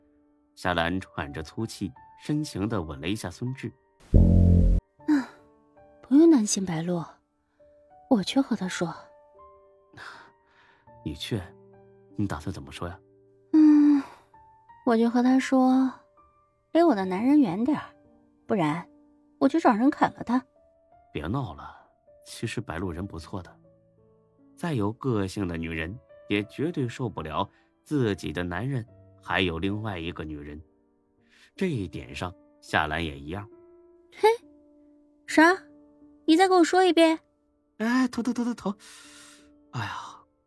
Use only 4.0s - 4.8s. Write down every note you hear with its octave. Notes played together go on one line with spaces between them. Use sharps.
F1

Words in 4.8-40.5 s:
嗯，不用担心白露，我去和他说。你去？你打算怎么说呀？嗯，我就和他说，离我的男人远点不然我就找人砍了他。别闹了，其实白露人不错的，再有个性的女人也绝对受不了自己的男人还有另外一个女人。这一点上，夏兰也一样。嘿，啥？你再给我说一遍。哎，疼疼疼疼疼！哎呀，